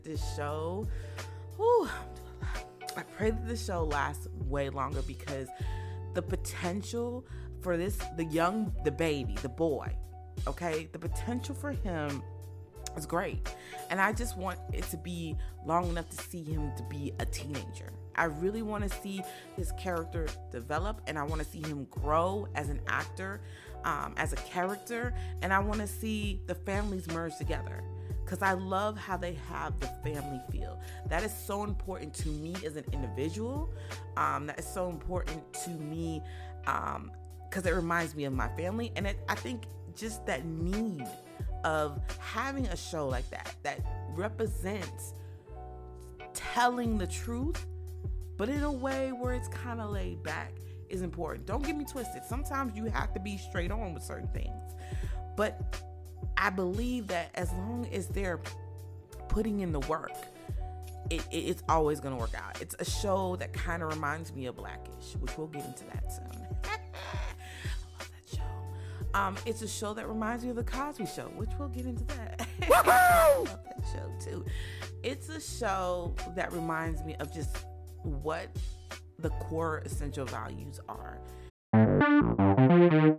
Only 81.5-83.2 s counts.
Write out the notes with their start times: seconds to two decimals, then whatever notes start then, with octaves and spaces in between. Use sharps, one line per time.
81.73 A2
81.87 G1
82.01 D4
82.21 A#1
82.38 G2
82.57 C3
82.69 F3
82.90 D#3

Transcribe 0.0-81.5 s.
this show, whew, I pray that this show lasts way longer because the potential for this, the young, the baby, the boy, okay, the potential for him It's great. And I just want it to be long enough to see him to be a teenager. I really want to see his character develop and I want to see him grow as an actor, um, as a character, and I want to see the families merge together because I love how they have the family feel. That is so important to me as an individual. Um, that is so important to me because um, it reminds me of my family. And it, I think just that need of having a show like that that represents telling the truth, but in a way where it's kind of laid back is important. Don't get me twisted. Sometimes you have to be straight on with certain things. But I believe that as long as they're putting in the work, it, it, it's always going to work out. It's a show that kind of reminds me of Blackish, which we'll get into that soon. Um, it's a show that reminds me of The Cosby Show, which we'll get into that. I love that show too. It's a show that reminds me of just what the core essential values are.